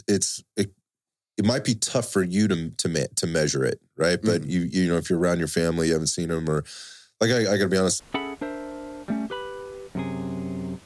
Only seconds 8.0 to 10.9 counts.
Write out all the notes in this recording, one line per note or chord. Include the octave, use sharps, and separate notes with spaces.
C#4 G#4 A4 E5 F#5 B5
D4 A#4 C5 E5
G3 A3 C#4
G4 B4 B5
F#2 C3 G#4